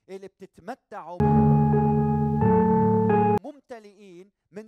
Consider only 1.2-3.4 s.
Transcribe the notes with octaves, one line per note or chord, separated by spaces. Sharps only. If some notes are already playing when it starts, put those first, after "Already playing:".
Already playing: E2 D3 A3 G#4 G#5
G#4 G#5
A2 F#3 A3 A4 A5
G#4 G#5